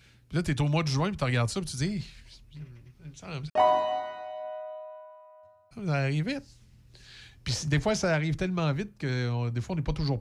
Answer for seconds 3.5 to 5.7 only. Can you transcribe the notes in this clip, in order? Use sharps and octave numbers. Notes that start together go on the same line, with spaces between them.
D#5 F#5 B5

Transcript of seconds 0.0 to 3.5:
Puis là, tu es au mois de juin, puis tu regardes ça, puis tu dis, ça,